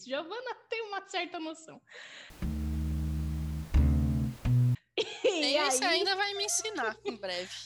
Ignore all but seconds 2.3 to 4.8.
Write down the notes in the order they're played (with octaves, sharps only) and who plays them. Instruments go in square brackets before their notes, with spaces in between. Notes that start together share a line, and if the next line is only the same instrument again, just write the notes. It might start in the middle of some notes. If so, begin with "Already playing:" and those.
[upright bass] D2 D#3
D2 C3
B2